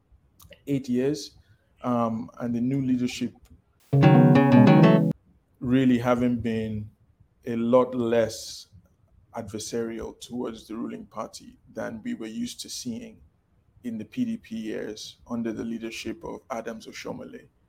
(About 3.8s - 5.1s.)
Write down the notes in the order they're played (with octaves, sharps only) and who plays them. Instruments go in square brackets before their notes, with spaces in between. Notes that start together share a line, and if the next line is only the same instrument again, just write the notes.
[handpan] C#3
[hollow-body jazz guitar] D#3 F#3
[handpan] B3
[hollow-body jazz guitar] C#3 [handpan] C#4
[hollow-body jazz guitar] B2 [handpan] G#3
[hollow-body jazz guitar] D#3 F#3
[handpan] E3
[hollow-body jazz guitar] F#3 A3